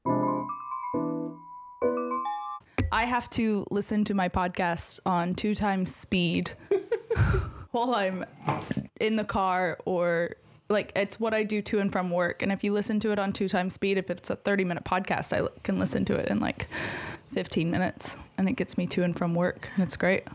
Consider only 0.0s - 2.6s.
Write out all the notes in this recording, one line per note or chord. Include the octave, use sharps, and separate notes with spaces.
C3 F3 G#3 D4 B5
B5
C6
D6
D6
C6
B5
E3 B3 D4
B3 E4 B4 D5 C6
D6
C6
G#5